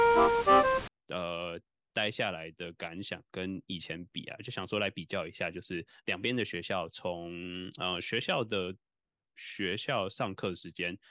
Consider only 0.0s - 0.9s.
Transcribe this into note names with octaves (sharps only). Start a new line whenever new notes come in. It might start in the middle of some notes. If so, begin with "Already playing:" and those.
Already playing: A#4
A#3 E4 G4
C4 G4 D5
C5